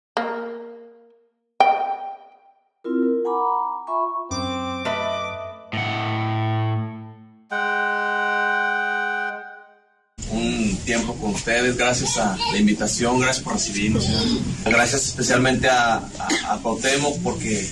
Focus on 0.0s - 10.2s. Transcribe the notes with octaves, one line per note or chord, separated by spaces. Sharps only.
A#3
G5
C4 E4 F4 A#4
A#4
F#5 G#5 A#5 B5 D6
F4 E5 G#5 B5 C#6
F#2 C4 D6
A3 B4 D#5 E5
A2 F#5
G#3 F#5 G5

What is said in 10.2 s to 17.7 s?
un tiempo con ustedes, gracias a la invitación, gracias por recibirnos. Gracias especialmente a, a, porque